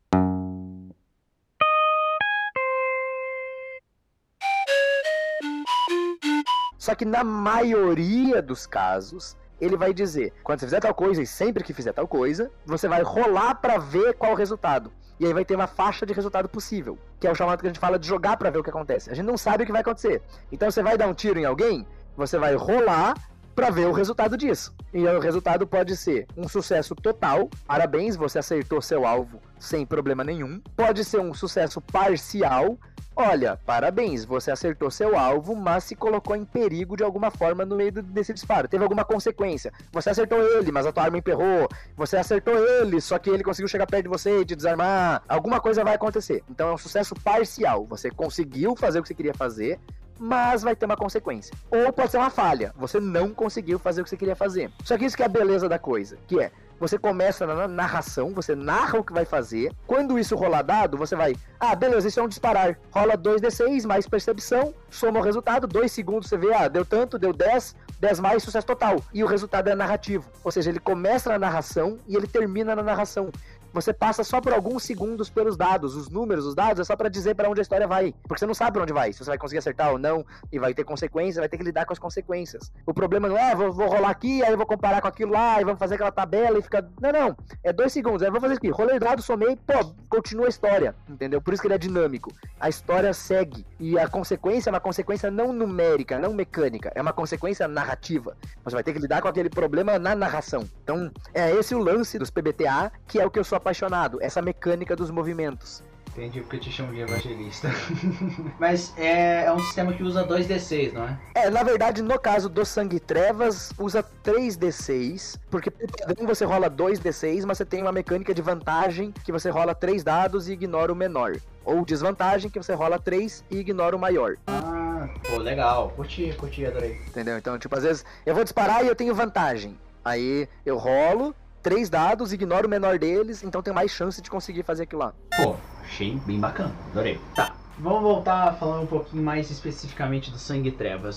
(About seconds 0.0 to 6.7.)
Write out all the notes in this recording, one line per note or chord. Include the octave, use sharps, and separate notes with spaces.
F#2
D#5
G#5
C5
G5
C#5
D#5
D4
B5
F4
D4
B5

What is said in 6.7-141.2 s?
Só que na maioria dos casos, ele vai dizer, quando você fizer tal coisa e sempre que fizer tal coisa, você vai rolar para ver qual o resultado. E aí vai ter uma faixa de resultado possível, que é o chamado que a gente fala de jogar para ver o que acontece. A gente não sabe o que vai acontecer. Então você vai dar um tiro em alguém, você vai rolar para ver o resultado disso. E o resultado pode ser um sucesso total, parabéns, você acertou seu alvo sem problema nenhum. Pode ser um sucesso parcial, olha, parabéns, você acertou seu alvo, mas se colocou em perigo de alguma forma no meio desse disparo. Teve alguma consequência. Você acertou ele, mas a tua arma emperrou. Você acertou ele, só que ele conseguiu chegar perto de você e te desarmar. Alguma coisa vai acontecer. Então é um sucesso parcial. Você conseguiu fazer o que você queria fazer, mas vai ter uma consequência. Ou pode ser uma falha, você não conseguiu fazer o que você queria fazer. Só que isso que é a beleza da coisa, que é você começa na narração, você narra o que vai fazer. Quando isso rolar dado, você vai. Ah, beleza, isso é um disparar. Rola 2d6 mais percepção, soma o resultado. 2 segundos você vê, ah, deu tanto, deu 10, 10 mais, sucesso total. E o resultado é narrativo. Ou seja, ele começa na narração e ele termina na narração você passa só por alguns segundos pelos dados. Os números, os dados, é só para dizer para onde a história vai. Porque você não sabe pra onde vai, se você vai conseguir acertar ou não, e vai ter consequências, vai ter que lidar com as consequências. O problema não é, vou, vou rolar aqui, aí eu vou comparar com aquilo lá, e vamos fazer aquela tabela e fica. Não, não. É dois segundos. Aí eu vou fazer aqui. Rolei dado, somei, pô, continua a história. Entendeu? Por isso que ele é dinâmico. A história segue. E a consequência é uma consequência não numérica, não mecânica. É uma consequência narrativa. Você vai ter que lidar com aquele problema na narração. Então, é esse o lance dos PBTA, que é o que eu sou apaixonado, essa mecânica dos movimentos. Entendi porque te chamo de evangelista. Mas é, é um sistema que usa 2d6, não é? É, na verdade, no caso do Sangue Trevas, usa 3d6, porque por padrão você rola 2d6, mas você tem uma mecânica de vantagem que você rola 3 dados e ignora o menor. Ou desvantagem que você rola 3 e ignora o maior. Ah, pô, legal. Curti, curti, adorei. Entendeu? Então, tipo, às vezes eu vou disparar e eu tenho vantagem. Aí eu rolo, três dados, ignoro o menor deles, então tem mais chance de conseguir fazer aquilo lá. Pô, achei bem bacana, adorei. Tá. Vamos voltar falando um pouquinho mais especificamente do Sangue Trevas.